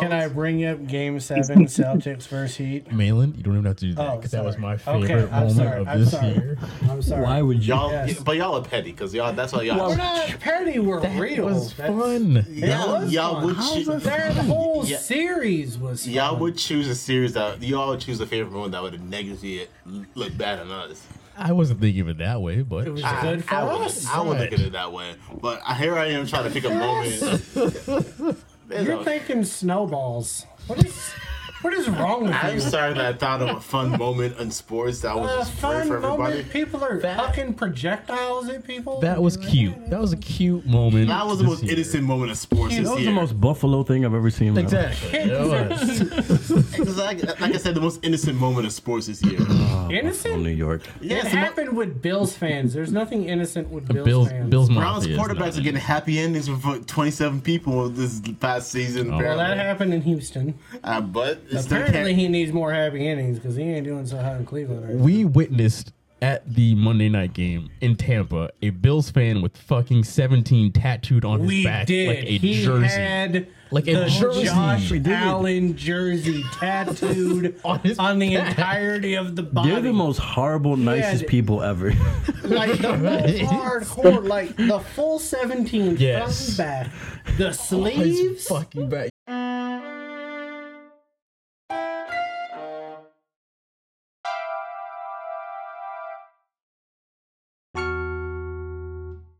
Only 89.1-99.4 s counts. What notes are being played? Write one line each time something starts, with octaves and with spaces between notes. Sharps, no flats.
B3
D4
E4 G5
F5 F6 B6
D#3
E5 F5 G5 B5 D6 E6
E2 F#4 A5 C#6 F6 C#7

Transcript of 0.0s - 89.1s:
Can I bring up Game Seven Celtics versus Heat? Malin, you don't even have to do that Oh, that was my favorite I'm moment sorry, of I'm this sorry. year. I'm sorry. Why would you? Y'all, Yes. but y'all are petty because y'all. That's why y'all. We're not petty. We're real. It was That's- fun. It y'all, was y'all fun. would How's choose. that whole Yeah. series was Y'all would choose a series that y'all would choose a favorite one that would have negatively look bad on us. I wasn't thinking of it that way, but It was I, good for I would, us. I would look at it that way. But here I am trying to pick a moment. You're thinking snowballs. What is what is wrong with that? I'm you? sorry that I thought of a fun moment in sports that was A just great fun for everybody. moment. People are fucking projectiles at people. that was cute. That was a cute moment. That was the this most year. innocent moment of sports That this was year. the most Buffalo thing I've ever seen. in my life. Exactly. It was. Like, like I said, the most innocent moment of sports this year. Oh, Innocent? New York. Yeah, it it's the mo- happened with Bills fans. There's nothing innocent with Bills, Bills, fans. Bills Browns Mafia is quarterbacks not are getting happy endings for 27 people this past season. Oh. Well, that apparently. happened in Houston. Uh, but it's Apparently, he needs more happy endings because he ain't doing so hot in Cleveland. Right? We witnessed at the Monday night game in Tampa a Bills fan with fucking 17 tattooed on his we back did. like a he jersey. had Like a the jersey. Josh We did. Allen jersey tattooed On on, his the back. entirety of the body. They're the most horrible, nicest Yeah, people ever. like the most hardcore, like the full 17 Yes. front and back. The On his sleeves fucking back.